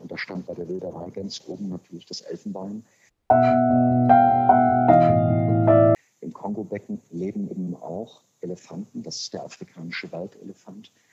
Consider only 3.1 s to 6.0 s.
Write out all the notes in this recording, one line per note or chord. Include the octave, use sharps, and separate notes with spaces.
B2 E5 F#5
B2
B2
B2
B2 F5 G5
B2
B2 E5 F#5
B2
E3 D#5 F5
A2
A2
A2
E3 D5 E5